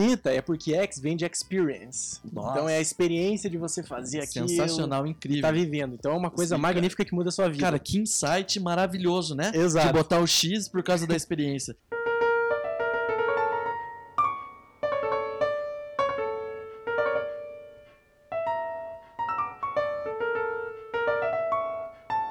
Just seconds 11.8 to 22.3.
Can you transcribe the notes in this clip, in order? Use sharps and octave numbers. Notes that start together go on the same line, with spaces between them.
A#4
A#4
A#4
D5
E5
A#4
A#4
A4
A#4
C#5
A5
A#5
A#5
D6
C#6
D5
C#5
A4
C#5
D5
C#5
C#5
A4
A#4
D5
C#5
D5
E5
A#5
A#5
E6
D6
C#6
D5
A4
A#4
A4
A#4
D5
E5
E5
C#6
A5